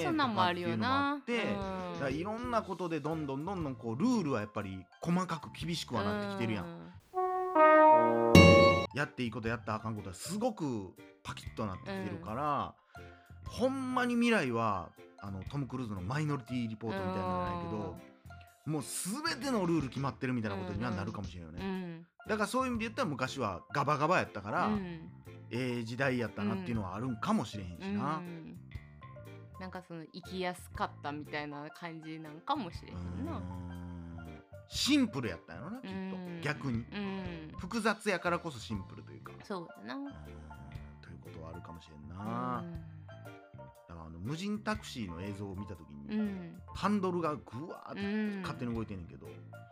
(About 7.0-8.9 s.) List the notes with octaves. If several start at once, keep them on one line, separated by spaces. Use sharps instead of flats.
F#4
D#4
A#2
C#5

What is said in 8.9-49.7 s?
やっていいことやったらあかんことはすごくパキッとなってきてるから、ほんまに未来はあのトム・クルーズの「マイノリティ・リポート」みたいなのじゃないけど、もう全てのルール決まってるみたいなことにはなるかもしれないようね、んだからそういう意味で言ったら昔はガバガバやったから、うん。ええ時代やったなっていうのはあるんかもしれへんしな、うん。なんかその生きやすかったみたいな感じなんかもしれへんな。シンプルやったんやろなきっと、うん。逆に。うん、複雑やからこそシンプルというか。そうだな。ということはあるかもしれんな、だからあの無人タクシーの映像を見た時に、うん、ハンドルがぐわーってうん、勝手に動いてんねんけど、